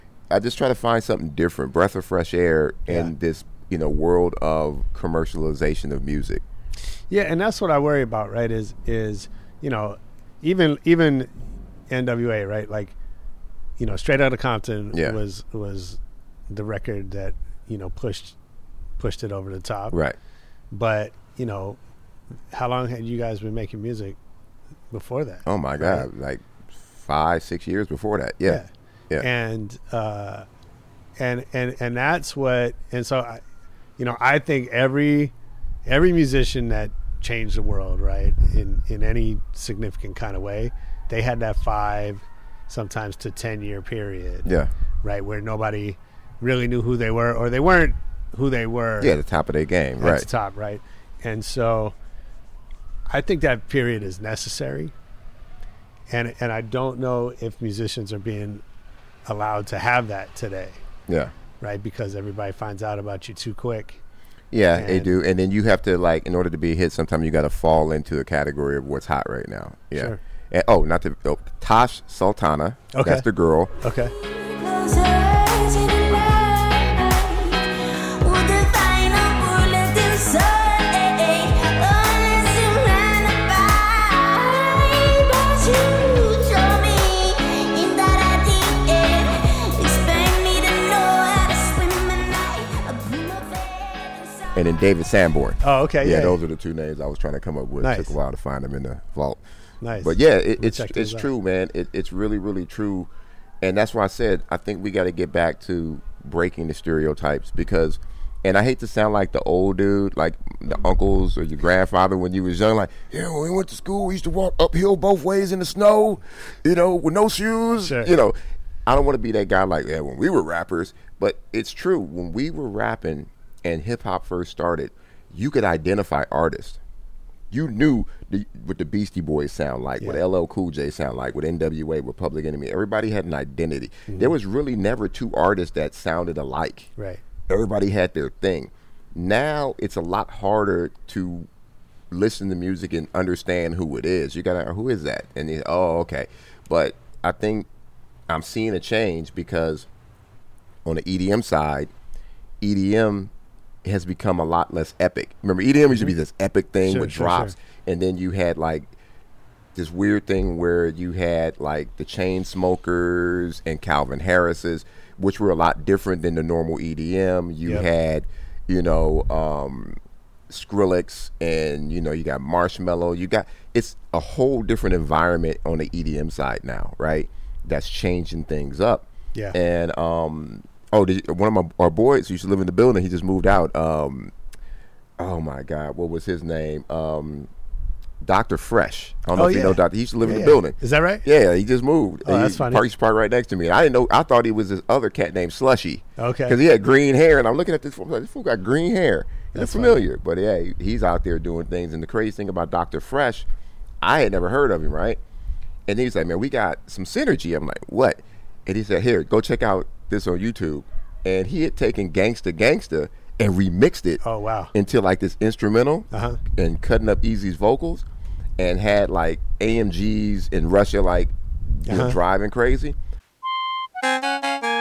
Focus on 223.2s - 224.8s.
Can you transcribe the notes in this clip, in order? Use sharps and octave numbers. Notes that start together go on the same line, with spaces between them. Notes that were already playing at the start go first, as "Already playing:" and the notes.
C6
F#5
C4 G#5
C#4 F#5
C#4 F5
A#3 G#5